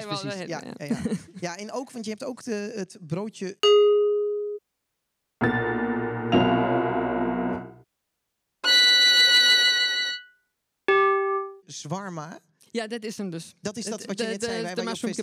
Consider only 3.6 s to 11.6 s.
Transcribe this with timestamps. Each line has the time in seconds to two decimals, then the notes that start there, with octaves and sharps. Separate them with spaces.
3.63 G#4
5.41 B1 A#2 A6
6.32 C2 B2 F#3 F4 F7
8.65 F#6 B6
10.88 G4